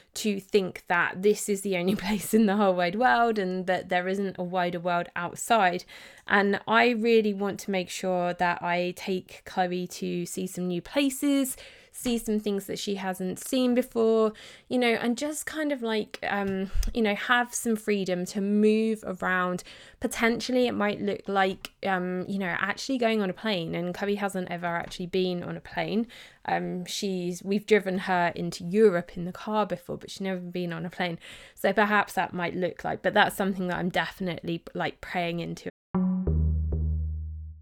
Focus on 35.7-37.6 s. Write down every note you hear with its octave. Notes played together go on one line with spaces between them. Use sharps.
F#3
D#2
D#2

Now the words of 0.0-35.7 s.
to think that this is the only place in the whole wide world and that there isn't a wider world outside. And I really want to make sure that I take Chloe to see some new places, see some things that she hasn't seen before, you know, and just kind of like, um, you know, have some freedom to move around. Potentially, it might look like, um, you know, actually going on a plane. And Chloe hasn't ever actually been on a plane. Um, she's we've driven her into Europe in the car before, but she's never been on a plane. So perhaps that might look like, but that's something that I'm definitely like praying into